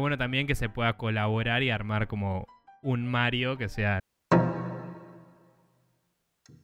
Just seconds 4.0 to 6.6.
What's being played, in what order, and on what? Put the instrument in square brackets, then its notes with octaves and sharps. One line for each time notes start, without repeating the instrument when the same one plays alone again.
[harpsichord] B2 E3 F3 D#4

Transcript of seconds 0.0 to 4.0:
bueno también que se pueda colaborar y armar como un Mario que sea,